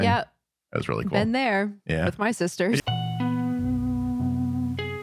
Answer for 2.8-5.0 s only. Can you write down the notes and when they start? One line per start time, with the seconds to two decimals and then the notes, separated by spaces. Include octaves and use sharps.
2.88 A#2 E3 F#5
3.20 B3
3.59 F#1 B1
4.20 F#2 C3
4.79 G#4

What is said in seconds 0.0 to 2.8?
Yeah, That was really cool. been there Yeah. with my sisters.